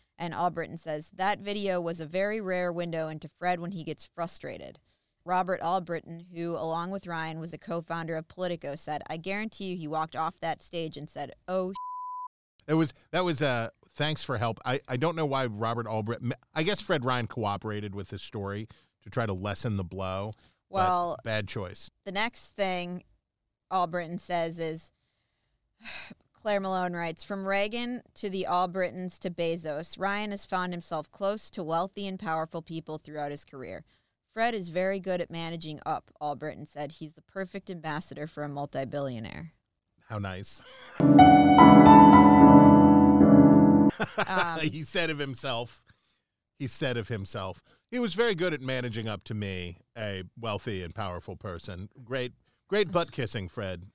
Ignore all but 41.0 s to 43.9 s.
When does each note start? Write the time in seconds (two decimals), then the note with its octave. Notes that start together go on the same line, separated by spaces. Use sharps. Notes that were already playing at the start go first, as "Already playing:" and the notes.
Already playing: C#3 E3 G#3 D4
41.19 F#5
41.58 C#3 E3 G#3 D4 B5
41.86 A5
42.13 B5
42.39 C#3 E3 G#3 D4
43.20 C#3 E3 G#3 D4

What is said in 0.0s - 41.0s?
and Allbritton says that video was a very rare window into Fred when he gets frustrated. Robert Allbritton, who along with Ryan was a co-founder of Politico, said, "I guarantee you he walked off that stage and said, "Oh It was that was uh thanks for help. I, I don't know why Robert Albrecht I guess Fred Ryan cooperated with this story to try to lessen the blow. Well- bad choice. The next thing Allbritton says is Claire Malone writes From Reagan to the Allbrittons to Bezos, Ryan has found himself close to wealthy and powerful people throughout his career. Fred is very good at managing up, Albritton said. He's the perfect ambassador for a multi billionaire. How nice.